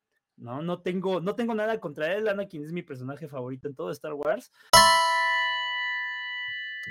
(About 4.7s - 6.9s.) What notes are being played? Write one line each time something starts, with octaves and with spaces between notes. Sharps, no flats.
E5 B5 C6 A6 B6 F#7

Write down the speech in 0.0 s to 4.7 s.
No, no tengo, no tengo nada contra él. Anakin es mi personaje favorito en todo Star Wars.